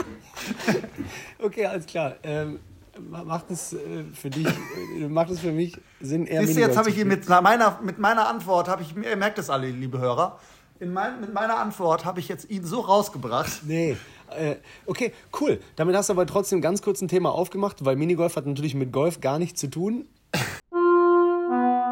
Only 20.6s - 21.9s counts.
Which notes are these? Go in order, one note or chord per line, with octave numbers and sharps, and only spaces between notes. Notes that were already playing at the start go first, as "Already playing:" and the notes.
F4
B3